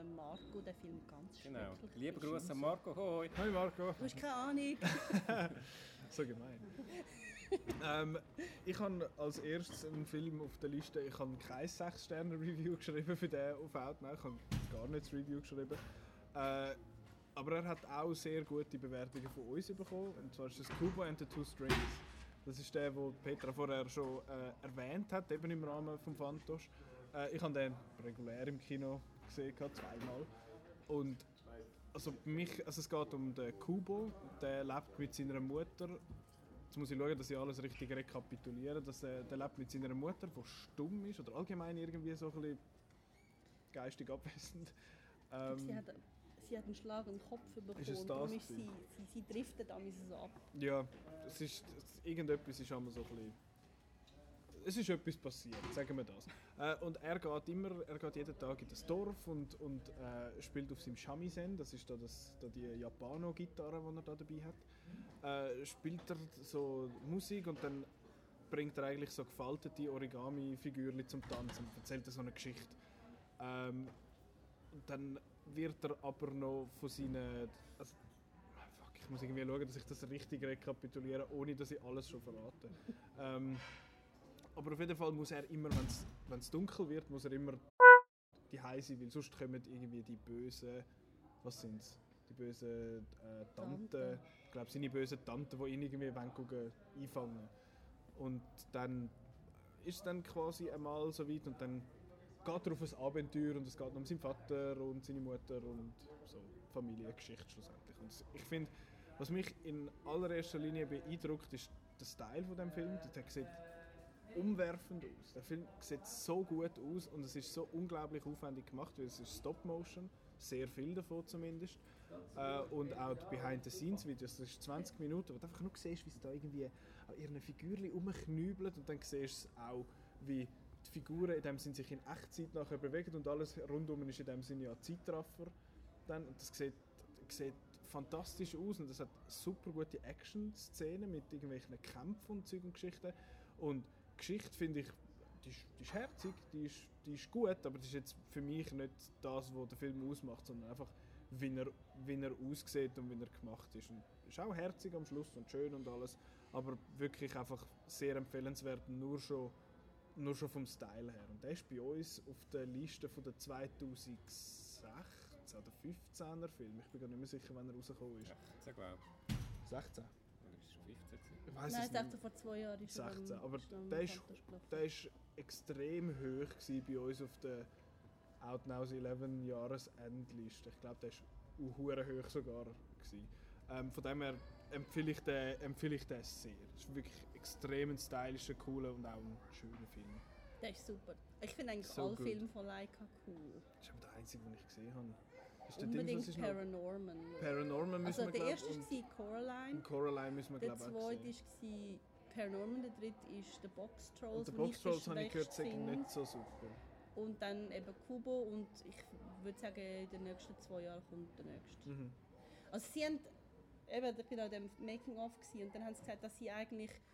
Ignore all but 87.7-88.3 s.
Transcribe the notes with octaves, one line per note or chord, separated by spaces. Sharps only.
B4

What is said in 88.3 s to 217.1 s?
die sein, weil sonst kommen irgendwie die bösen, was sind's? Die bösen äh, Tanten, Tanten. ich glaube seine bösen Tanten, die ihn irgendwie wollen einfangen. Und dann ist es dann quasi einmal so weit und dann geht er auf ein Abenteuer und es geht um seinen Vater und seine Mutter und so Familiengeschichte schlussendlich. Und ich finde, was mich in allererster Linie beeindruckt, ist der Style von dem Film. Der sieht umwerfend aus. Der Film sieht so gut aus und es ist so unglaublich aufwendig gemacht, weil es ist Stop Motion, sehr viel davon zumindest. Äh, und auch die Behind-the-Scenes-Videos, das ist 20 Minuten, wo du einfach nur siehst, wie sie da irgendwie an ihren Figürchen rumknübeln und dann siehst du auch, wie die Figuren in dem Sinn sich in Echtzeit nachher bewegen und alles rundum ist in dem Sinne ja Zeitraffer. Dann, und das sieht, sieht fantastisch aus und es hat super gute Action-Szenen mit irgendwelchen Kämpfen und Zeug und Geschichten. Und Geschichte finde ich, die ist, die ist herzig, die ist, die ist gut, aber das ist jetzt für mich nicht das, was der Film ausmacht, sondern einfach, wie er, wie er aussieht und wie er gemacht ist. Und ist auch herzig am Schluss und schön und alles, aber wirklich einfach sehr empfehlenswert, nur schon, nur schon vom Style her. Und der ist bei uns auf der Liste von der 2016 oder 15er Film. Ich bin gar nicht mehr sicher, wann er rausgekommen ist. 16, glaube 16? ich. Oder ist es schon 15 gewesen? Ich Nein, es ich nicht. dachte vor zwei Jahren ist er 16, am- aber der ist-. Der war extrem hoch bei uns auf der Out Now's 11 Jahresendliste. Ich glaube, der war hure hoch sogar. Gewesen. Ähm, von dem her empfehle ich, den, empfehle ich den sehr. Es ist wirklich extrem ein stylischer, cooler und auch ein schöner Film. Der ist super. Ich finde eigentlich So alle gut. Filme von Leica cool. Das ist aber der einzige, den ich gesehen habe. Ist der Unbedingt noch? Paranorman. Paranorman müssen Also wir der erste war Coraline, und Coraline müssen wir der glaube ich auch zweite war Paranorman, der dritte ist The Box Trolls, Und der wo Box Trolls habe ich gehört, finde. nicht so super. Und dann eben Kubo und ich würde sagen, in den nächsten zwei Jahren kommt der nächste. Mhm. Also sie haben, eben, ich war auch dem Making-of und dann haben sie gesagt, dass sie eigentlich,